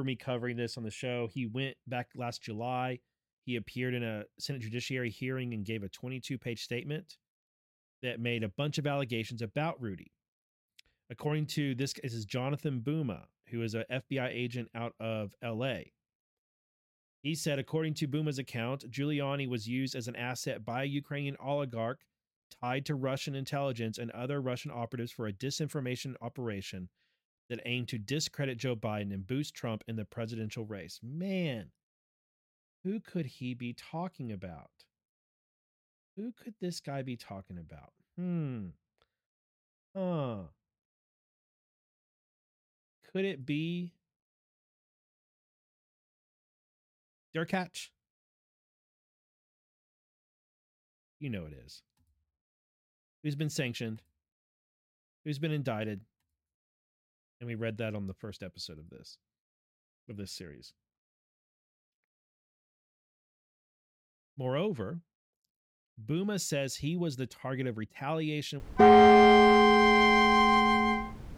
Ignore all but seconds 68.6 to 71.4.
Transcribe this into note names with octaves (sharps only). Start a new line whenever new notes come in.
A3 G#4 F#5 G5 C6